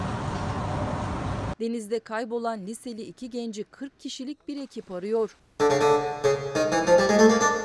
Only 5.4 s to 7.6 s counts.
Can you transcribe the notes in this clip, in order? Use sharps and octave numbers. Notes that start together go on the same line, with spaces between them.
D3
C#3
D3
C#3
D#3
E3
F3
G3
G#3
A3
A#3
D4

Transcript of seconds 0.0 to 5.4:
Denizde kaybolan liseli iki genci 40 kişilik bir ekip arıyor.